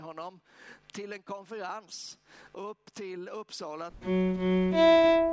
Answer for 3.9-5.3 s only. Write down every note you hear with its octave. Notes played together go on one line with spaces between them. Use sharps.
F#3
F#3
E4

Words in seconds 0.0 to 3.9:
honom till en konferens upp till Uppsala